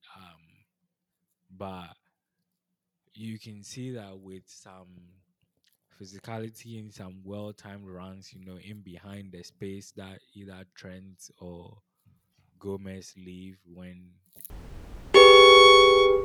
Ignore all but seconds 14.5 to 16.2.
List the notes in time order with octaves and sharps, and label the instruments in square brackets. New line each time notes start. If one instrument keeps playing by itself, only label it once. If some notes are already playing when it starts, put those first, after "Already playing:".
[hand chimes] G4 G#4 B4 [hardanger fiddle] C#6